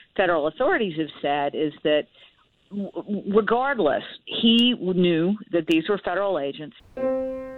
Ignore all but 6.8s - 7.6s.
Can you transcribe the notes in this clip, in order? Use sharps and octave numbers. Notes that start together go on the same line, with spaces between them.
C4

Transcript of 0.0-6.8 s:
federal authorities have said is that regardless, he knew that these were federal agents.